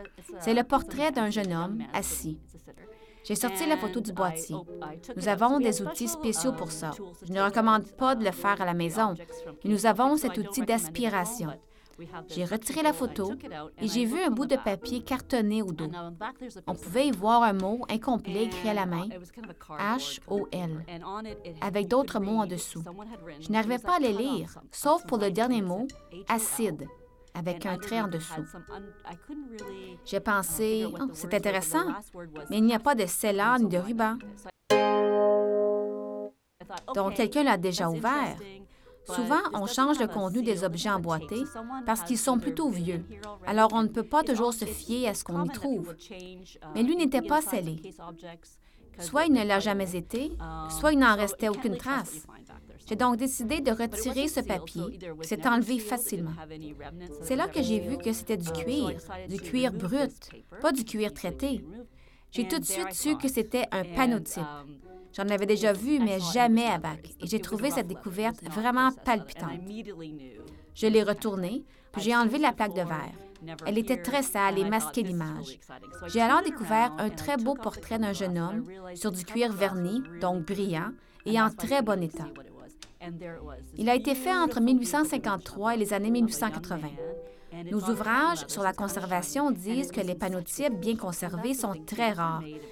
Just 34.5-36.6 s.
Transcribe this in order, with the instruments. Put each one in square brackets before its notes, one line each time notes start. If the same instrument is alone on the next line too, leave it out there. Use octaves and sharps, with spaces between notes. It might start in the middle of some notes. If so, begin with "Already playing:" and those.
[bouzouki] G#3 C4 D#5